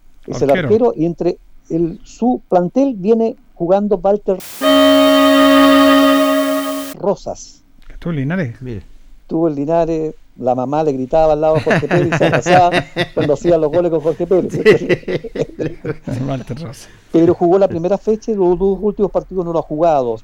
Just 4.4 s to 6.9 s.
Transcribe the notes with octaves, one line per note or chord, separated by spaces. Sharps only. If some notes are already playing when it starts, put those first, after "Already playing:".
C#4 D#5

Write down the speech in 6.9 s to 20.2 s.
Rosas. ¿Tú, Linares? Tuvo el Linares, la mamá le gritaba al lado a Jorge Pérez y se abrazaba cuando hacía los goles con Jorge Pérez. Walter Rosa. Pero jugó la primera fecha y los dos últimos partidos no lo ha jugado.